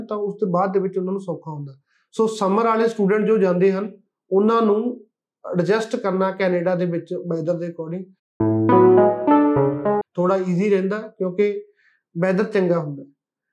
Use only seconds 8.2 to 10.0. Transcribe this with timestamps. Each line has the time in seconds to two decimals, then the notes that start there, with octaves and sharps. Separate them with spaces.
8.40 A2
8.69 F#3 B3
8.97 G#3
9.27 D4 A4
9.56 C#3
9.85 G#3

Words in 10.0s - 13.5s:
ਥੋੜਾ ਈਜ਼ੀ ਰਹਿੰਦਾ, ਕਿਉਂਕਿ ਵੈਦਰ ਚੰਗਾ ਹੁੰਦਾ।